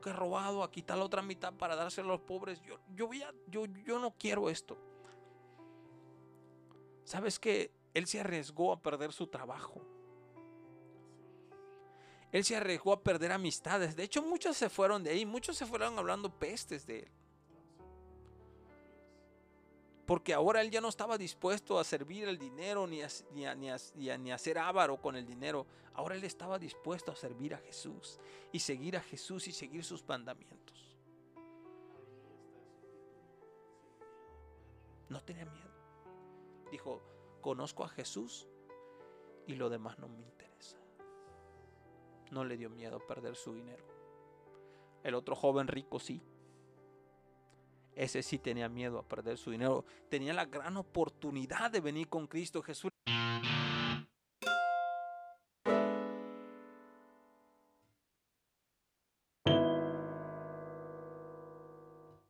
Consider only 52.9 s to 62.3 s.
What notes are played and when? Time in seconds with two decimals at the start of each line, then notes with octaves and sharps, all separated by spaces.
53.07 A#2
53.44 A#2 D3
54.42 C5 F5
55.66 G#3 B3 D4 A4 E5
59.45 G#1 B3 E4 G7